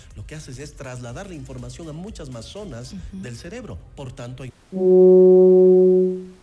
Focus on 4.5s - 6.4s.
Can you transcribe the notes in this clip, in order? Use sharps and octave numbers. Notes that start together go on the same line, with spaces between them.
F#3